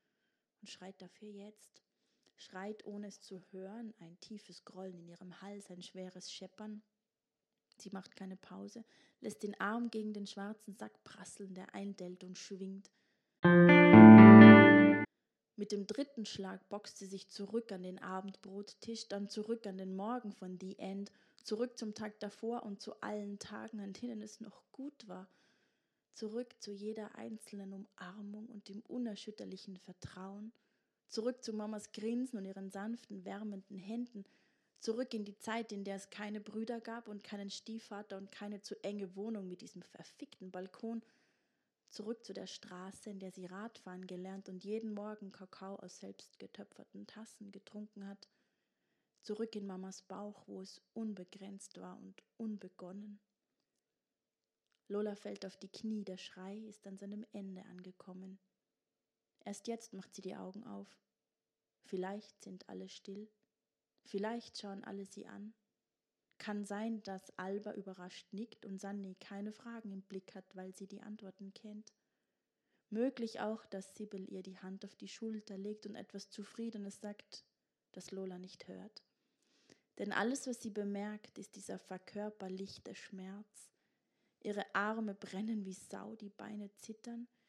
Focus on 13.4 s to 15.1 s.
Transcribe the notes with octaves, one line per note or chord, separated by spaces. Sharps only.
F3
D4
A2
G3
D4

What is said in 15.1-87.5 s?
Mit dem dritten Schlag boxt sie sich zurück an den Abendbrottisch, dann zurück an den Morgen von The End, zurück zum Tag davor und zu allen Tagen, an denen es noch gut war, zurück zu jeder einzelnen Umarmung und dem unerschütterlichen Vertrauen, zurück zu Mamas Grinsen und ihren sanften, wärmenden Händen, zurück in die Zeit, in der es keine Brüder gab und keinen Stiefvater und keine zu enge Wohnung mit diesem verfickten Balkon, zurück zu der Straße, in der sie Radfahren gelernt und jeden Morgen Kakao aus selbst getöpferten Tassen getrunken hat, zurück in Mamas Bauch, wo es unbegrenzt war und unbegonnen. Lola fällt auf die Knie, der Schrei ist an seinem Ende angekommen. Erst jetzt macht sie die Augen auf. Vielleicht sind alle still. Vielleicht schauen alle sie an. Kann sein, dass Alba überrascht nickt und Sanni keine Fragen im Blick hat, weil sie die Antworten kennt. Möglich auch, dass Sibyl ihr die Hand auf die Schulter legt und etwas Zufriedenes sagt, das Lola nicht hört. Denn alles, was sie bemerkt, ist dieser verkörperlichte Schmerz. Ihre Arme brennen wie Sau, die Beine zittern,